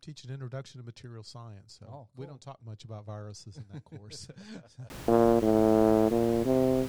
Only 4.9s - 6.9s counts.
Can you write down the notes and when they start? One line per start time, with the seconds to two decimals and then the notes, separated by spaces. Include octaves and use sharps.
5.08 A#2
5.42 A2
6.11 A#2
6.45 C3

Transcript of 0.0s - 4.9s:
teaching Introduction to Material Science. So Oh, we don't talk much about viruses in that course.